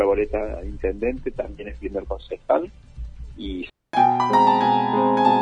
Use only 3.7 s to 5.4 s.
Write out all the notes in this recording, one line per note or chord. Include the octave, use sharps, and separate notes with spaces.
G#5
B2 G5
B5
G#3 C4 A#5
A5
B2 G#5
G#3 C4
G#5
B2 A5